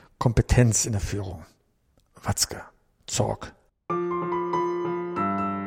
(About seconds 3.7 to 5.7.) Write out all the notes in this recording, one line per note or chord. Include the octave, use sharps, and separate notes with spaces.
F3 D6
C6
F3
B5
F3 B5
F3
G2 E6
E6